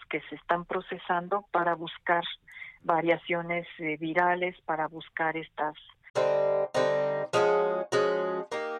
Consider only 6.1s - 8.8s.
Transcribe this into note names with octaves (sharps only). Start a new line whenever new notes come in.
D3 G3 C4 D#4
D3 G3 C4 D#4
F3 G#3 C#4 F#4
F3 G#3 C#4 F#4
A#3 D#4 G4